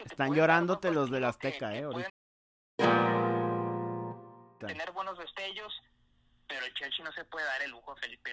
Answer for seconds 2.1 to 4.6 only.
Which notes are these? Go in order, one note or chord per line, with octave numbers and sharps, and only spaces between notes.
A#2 F3 G3 G#3 B3 A#4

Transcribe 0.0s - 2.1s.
Están llorándote los de la Azteca, eh, ahorita.